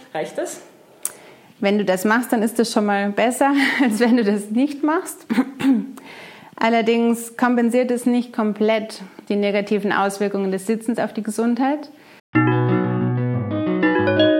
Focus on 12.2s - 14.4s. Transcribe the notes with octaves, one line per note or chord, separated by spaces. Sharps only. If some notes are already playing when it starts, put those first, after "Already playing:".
B2 D#4
F#4
B3
F#3 D#4
B2
B2
B3
G#2
D#4
F#3
D#4 B4
F#4
G#2
C#5
D#4 D#5